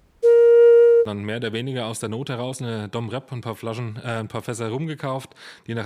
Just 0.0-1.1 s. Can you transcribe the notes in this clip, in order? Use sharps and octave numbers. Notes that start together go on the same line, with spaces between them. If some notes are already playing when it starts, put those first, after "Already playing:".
A#4